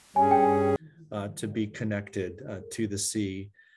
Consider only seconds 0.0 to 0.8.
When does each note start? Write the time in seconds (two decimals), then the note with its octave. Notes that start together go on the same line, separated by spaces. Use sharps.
0.16 G2 G3 C#4 G#4 G#5
0.31 G5
0.43 G#5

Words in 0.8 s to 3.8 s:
uh, to be connected uh, to the sea